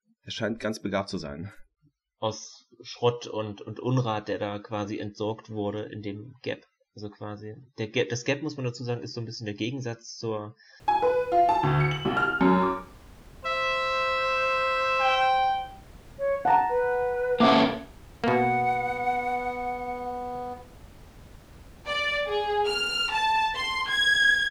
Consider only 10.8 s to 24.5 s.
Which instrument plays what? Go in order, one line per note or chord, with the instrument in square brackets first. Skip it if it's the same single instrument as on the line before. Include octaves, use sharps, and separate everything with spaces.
[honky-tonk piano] G#5
B4
F4
A5
D2
C#7
F#7
C2
F6
F#2
D6
[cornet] C5 [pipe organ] E5
[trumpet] G5
[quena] C#5
[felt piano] F#5 A#5 [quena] A5
[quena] B4
[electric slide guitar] A#3 C#4 A4 [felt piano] E5 F#5 D6
[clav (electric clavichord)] B2 A#3 [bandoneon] B3 [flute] F#5
[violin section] D5
G#4
F6
A5
C6
G#6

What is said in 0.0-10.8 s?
Er scheint ganz begabt zu sein. Aus Schrott und, und Unrat, der da quasi entsorgt wurde in dem Gap. Also quasi. Der Gap, das Gap, muss man dazu sagen, ist so ein bisschen der Gegensatz zur,